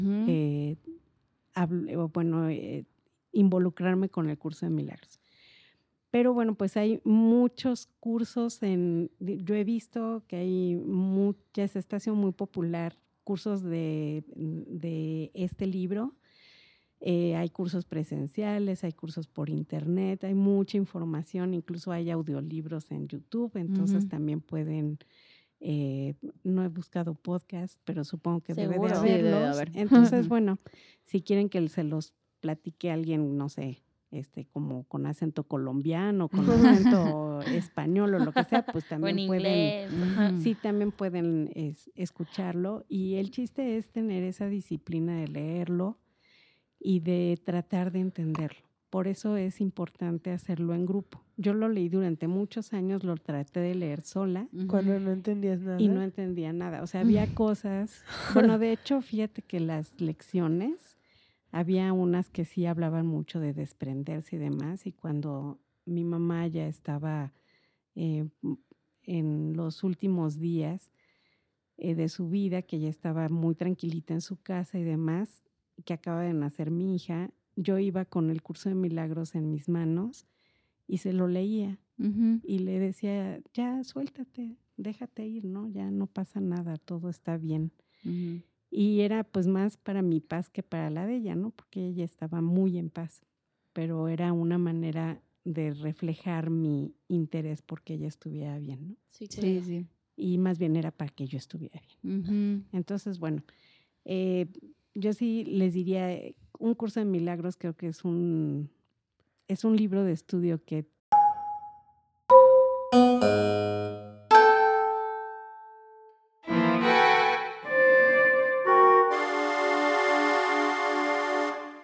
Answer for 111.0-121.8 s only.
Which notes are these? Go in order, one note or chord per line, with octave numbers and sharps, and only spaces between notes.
G#5
C5 B5
B3
G#2
A4 G5
E3 F3 A#3 E4
F#4 A4 B4 G5 G#5
C5 D5
F#4 A#4 G5
D4 F#4 G#4 D5 F5 C6